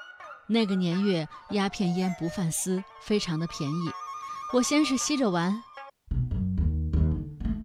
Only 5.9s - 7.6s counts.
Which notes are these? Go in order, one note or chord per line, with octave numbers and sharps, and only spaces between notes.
B2
F#2
D#2
D#2
D3
A3 A#3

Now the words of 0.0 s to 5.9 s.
那个年月，鸦片烟不犯丝，非常的便宜。我先是吸着玩，